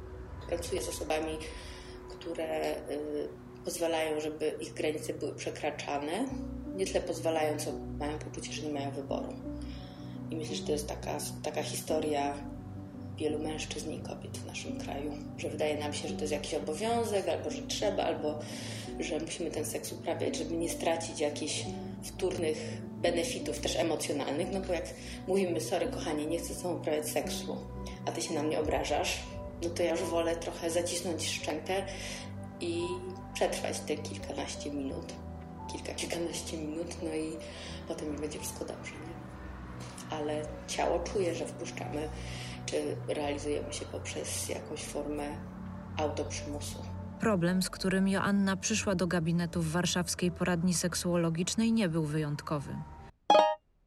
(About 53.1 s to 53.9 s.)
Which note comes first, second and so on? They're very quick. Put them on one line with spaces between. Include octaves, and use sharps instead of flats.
G#5 D#5 A#5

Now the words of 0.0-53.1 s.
Pracuję z osobami, które y, pozwalają, żeby ich granice były przekraczane. Nie tyle pozwalają, co mają poczucie, że nie mają wyboru. I myślę, że to jest taka, taka historia wielu mężczyzn i kobiet w naszym kraju, że wydaje nam się, że to jest jakiś obowiązek, albo że trzeba, albo że musimy ten seks uprawiać, żeby nie stracić jakichś wtórnych benefitów, też emocjonalnych, no bo jak mówimy, sorry kochanie, nie chcę z tobą uprawiać seksu, a ty się na mnie obrażasz, no to ja już wolę trochę zacisnąć szczękę i przetrwać te kilkanaście minut, kilka, kilkanaście minut, no i potem mi będzie wszystko dobrze, nie? Ale ciało czuje, że wpuszczamy czy realizujemy się poprzez jakąś formę autoprzymusu. Problem, z którym Joanna przyszła do gabinetu w warszawskiej poradni seksuologicznej, nie był wyjątkowy.